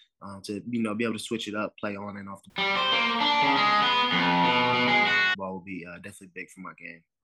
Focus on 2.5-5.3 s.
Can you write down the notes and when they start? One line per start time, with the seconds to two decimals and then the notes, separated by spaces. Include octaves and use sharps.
2.58 G3
2.77 C5
2.92 A#3
3.21 D4
3.43 C#3
3.56 G#3
3.82 B3
4.12 F2
4.43 B2
4.73 B2
4.87 G#3
5.07 F#4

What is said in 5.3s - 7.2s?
ball will be uh, definitely big for my game.